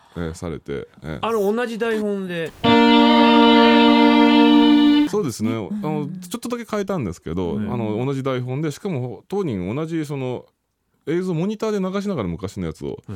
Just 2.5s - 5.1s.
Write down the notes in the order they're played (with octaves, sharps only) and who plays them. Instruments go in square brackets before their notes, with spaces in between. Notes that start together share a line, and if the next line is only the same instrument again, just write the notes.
[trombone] A#3 [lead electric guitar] D4